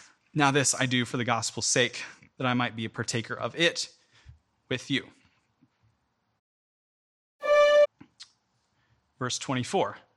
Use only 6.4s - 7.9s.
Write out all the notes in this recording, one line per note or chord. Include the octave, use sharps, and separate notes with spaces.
D5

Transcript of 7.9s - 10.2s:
Verse 24